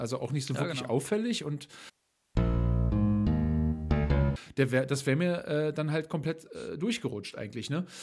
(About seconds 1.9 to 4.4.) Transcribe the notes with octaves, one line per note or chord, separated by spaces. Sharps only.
A#1
G#2
D#2
D2
C#2